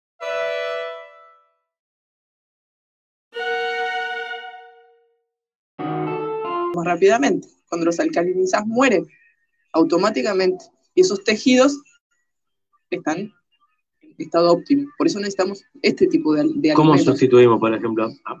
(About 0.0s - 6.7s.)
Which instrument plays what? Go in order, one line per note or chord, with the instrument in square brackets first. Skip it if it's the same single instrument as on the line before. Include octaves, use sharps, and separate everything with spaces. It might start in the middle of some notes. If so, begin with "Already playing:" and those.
[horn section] B4 D5 E5
[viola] A#4 F#5
[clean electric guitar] D#3 F#4
A4
F4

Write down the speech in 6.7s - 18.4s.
más rápidamente. Cuando los alcalinizas mueren automáticamente y esos tejidos están estado óptimo. Por eso necesitamos este tipo de, de ¿Cómo alimentos. sustituimos, por ejemplo?